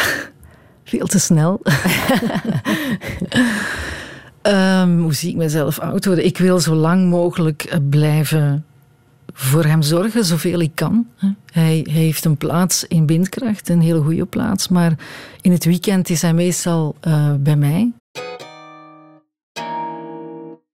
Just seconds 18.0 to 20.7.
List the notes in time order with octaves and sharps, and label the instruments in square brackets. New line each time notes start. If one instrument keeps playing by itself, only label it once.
[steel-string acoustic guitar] G2 F3 G#4 B4 F#5
D#3 D5
D#3 E3 A#3 C#4 D4